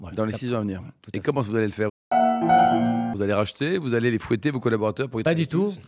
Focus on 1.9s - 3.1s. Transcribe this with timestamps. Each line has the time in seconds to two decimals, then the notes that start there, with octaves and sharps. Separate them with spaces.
2.11 A#3 E5 F#5
2.41 F3 G5
2.49 F#5
2.58 F5 G5
2.71 A#2